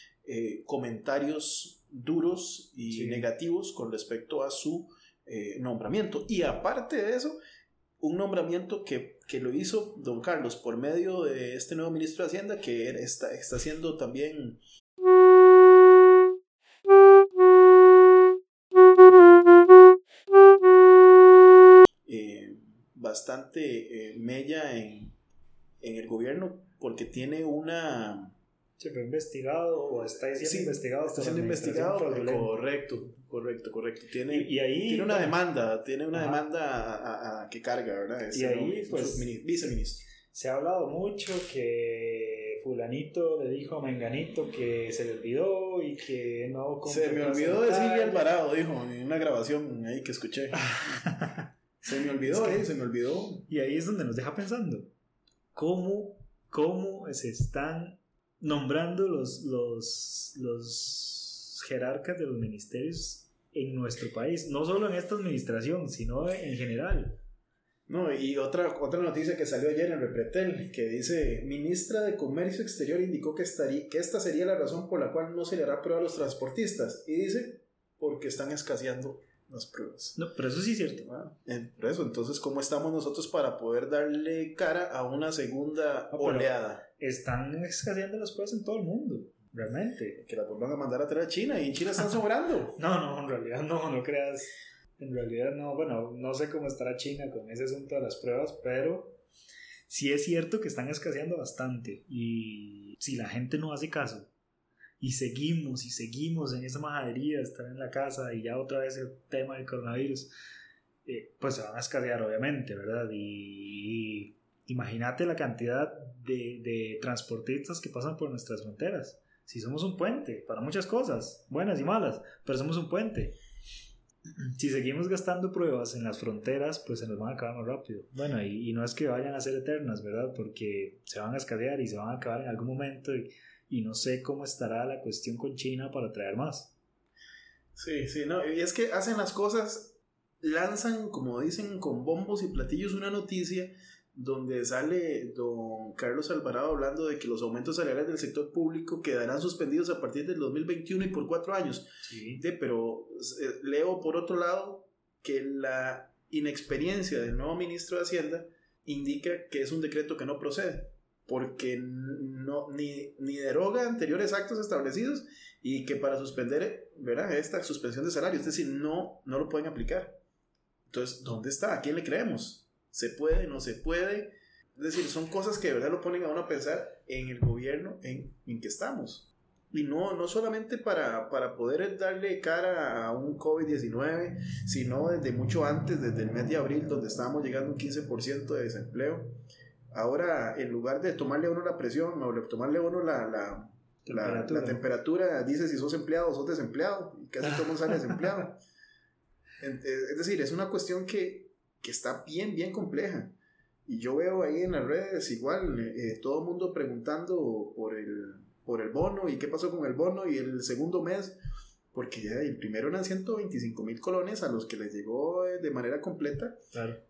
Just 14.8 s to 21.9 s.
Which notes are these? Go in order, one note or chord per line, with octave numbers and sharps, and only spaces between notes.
F#4
G4
F#4
F#4
F#4
F#4
F4
F4
F#4
G4
F#4